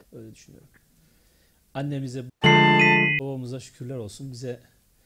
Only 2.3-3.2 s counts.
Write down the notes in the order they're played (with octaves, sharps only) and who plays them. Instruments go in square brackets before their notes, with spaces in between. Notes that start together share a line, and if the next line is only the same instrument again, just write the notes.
[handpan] D3 [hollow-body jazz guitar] F3 G#3 A3 [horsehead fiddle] A5 [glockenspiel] C7 F#7
[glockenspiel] B6 D#7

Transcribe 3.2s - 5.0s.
babamıza şükürler olsun bize